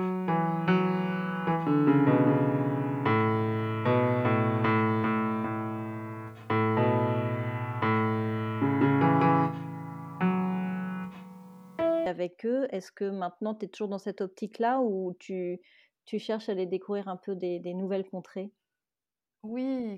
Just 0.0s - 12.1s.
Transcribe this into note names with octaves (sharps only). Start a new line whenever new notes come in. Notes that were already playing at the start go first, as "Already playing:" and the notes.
Already playing: F#3
E3
F#3
E3
D3
C#3
B2
C#3
A2
B2
A2
A2
A2
A2
A2
B2
A2
C#3
C#3
E3
E3
F#3
E4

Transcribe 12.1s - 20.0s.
avec eux. Est-ce que maintenant, tu es toujours dans cette optique-là ou tu, tu cherches à aller découvrir un peu des, des nouvelles contrées? Oui,